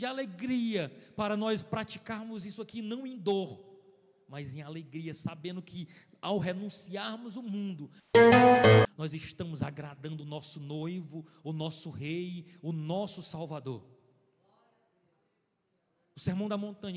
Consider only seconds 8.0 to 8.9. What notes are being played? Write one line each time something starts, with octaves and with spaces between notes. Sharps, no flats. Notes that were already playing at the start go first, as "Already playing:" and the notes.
A#3
B3
A2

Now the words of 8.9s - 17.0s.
nós estamos agradando o nosso noivo, o nosso rei, o nosso salvador. O Sermão da Montanha,